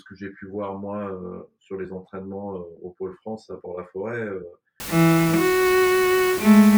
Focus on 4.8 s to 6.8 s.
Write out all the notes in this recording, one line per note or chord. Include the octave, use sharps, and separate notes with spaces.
E3
F#4
G#3 A3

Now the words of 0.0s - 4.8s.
que j'ai pu voir moi sur les entraînements au Pôle France pour la forêt,